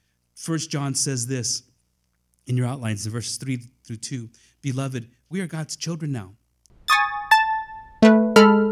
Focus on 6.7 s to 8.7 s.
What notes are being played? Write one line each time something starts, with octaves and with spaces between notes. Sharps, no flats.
G#5 C#6 D#6 A6
A5 A6
A3 B4
G#3 A4 B5 F6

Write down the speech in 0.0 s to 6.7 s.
First John says this in your outlines in verses 3 through 2 Beloved, we are God's children now,